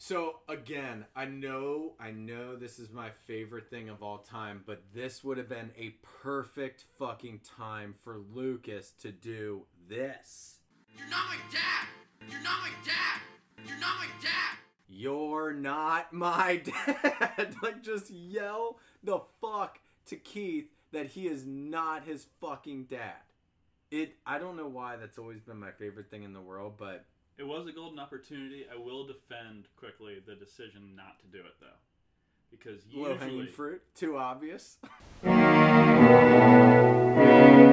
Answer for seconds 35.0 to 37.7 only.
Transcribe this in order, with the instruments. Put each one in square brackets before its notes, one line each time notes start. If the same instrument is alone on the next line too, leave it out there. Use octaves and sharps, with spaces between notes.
[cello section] D#3 A#3 [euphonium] F#3
[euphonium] D#2 [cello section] B2 B3
[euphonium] A2
F#4
[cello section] C#3 B3 [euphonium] D#4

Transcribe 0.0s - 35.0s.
So again, I know, I know this is my favorite thing of all time, but this would have been a perfect fucking time for Lucas to do this. You're not my dad! You're not my dad! You're not my dad! You're not my dad. like, just yell the fuck to Keith that he is not his fucking dad. It. I don't know why that's always been my favorite thing in the world, but It was a golden opportunity. I will defend quickly the decision not to do it though, because low hanging fruit, too obvious.